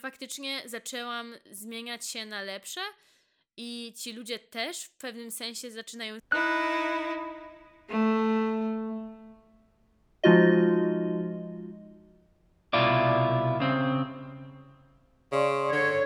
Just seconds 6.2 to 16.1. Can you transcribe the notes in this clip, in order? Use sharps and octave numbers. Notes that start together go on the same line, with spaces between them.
D#4 E4 F#6
A3
F3 G#3 D#4 F4 F#4 D#5
C2 B2 E4 F4 D5
C#3 C4
C#3 D5 C6 C#6
D3 C#5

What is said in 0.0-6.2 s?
faktycznie zaczęłam zmieniać się na lepsze, i ci ludzie też w pewnym sensie zaczynają